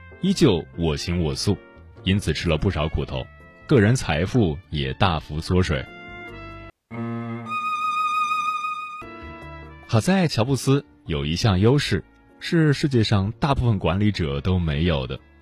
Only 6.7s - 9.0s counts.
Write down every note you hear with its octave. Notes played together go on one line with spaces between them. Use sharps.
A#2
D#6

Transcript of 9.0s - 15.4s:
好在乔布斯有一项优势，是世界上大部分管理者都没有的，